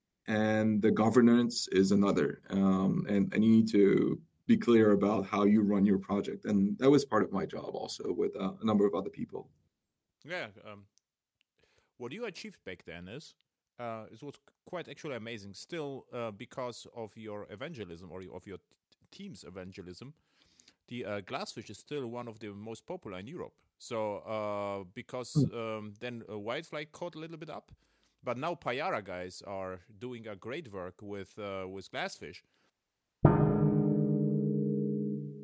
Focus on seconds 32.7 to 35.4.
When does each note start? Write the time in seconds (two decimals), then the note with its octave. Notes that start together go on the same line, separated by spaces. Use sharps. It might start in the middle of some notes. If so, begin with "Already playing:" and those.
33.24 D3 D#3 G#3